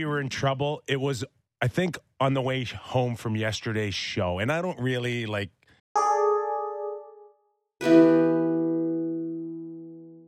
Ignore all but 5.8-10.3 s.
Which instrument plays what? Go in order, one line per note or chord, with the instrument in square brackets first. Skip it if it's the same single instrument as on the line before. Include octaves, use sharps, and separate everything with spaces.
[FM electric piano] G#4 A4 D5
[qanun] E3 B3 G4 B4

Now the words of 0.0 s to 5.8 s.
were in trouble? It was, I think, on the way home from yesterday's show. And I don't really like